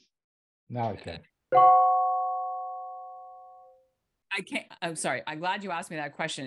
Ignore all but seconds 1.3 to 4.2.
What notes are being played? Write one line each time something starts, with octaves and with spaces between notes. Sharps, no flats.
C5 F#5 C#6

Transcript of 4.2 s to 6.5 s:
I can't. I'm sorry. I'm glad you asked me that question.